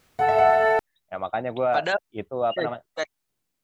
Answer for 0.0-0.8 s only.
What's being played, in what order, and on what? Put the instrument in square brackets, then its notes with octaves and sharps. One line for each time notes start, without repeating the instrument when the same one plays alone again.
[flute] A4 [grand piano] F#5
[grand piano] E5
F#5